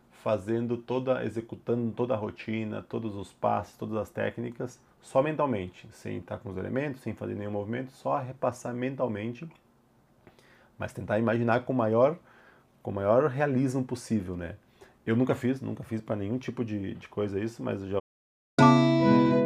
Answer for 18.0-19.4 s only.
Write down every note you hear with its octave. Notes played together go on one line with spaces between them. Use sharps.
C#3 B3 E4 A5 D6
B2 G#3 B4